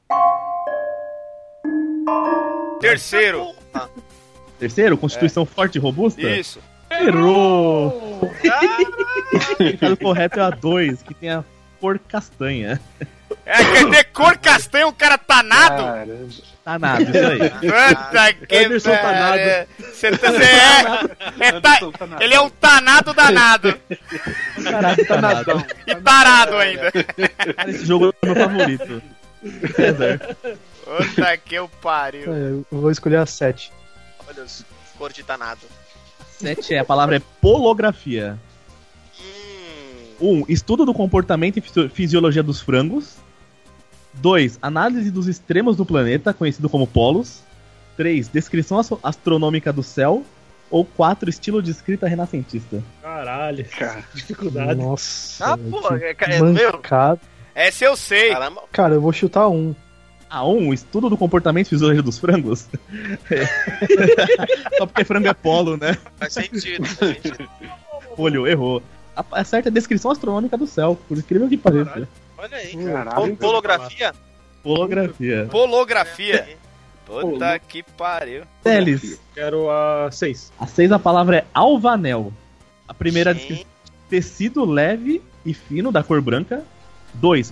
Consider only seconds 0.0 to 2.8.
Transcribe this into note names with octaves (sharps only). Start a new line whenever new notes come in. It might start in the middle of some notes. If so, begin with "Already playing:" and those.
F5 G5 C6 C#6
D5
D#4
D#5 A5 B5 C6 D6
E4 D5 A#5 D6